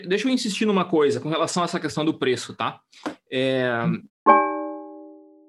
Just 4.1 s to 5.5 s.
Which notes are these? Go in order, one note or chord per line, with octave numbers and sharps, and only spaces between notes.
D#4 G4 D5 G#5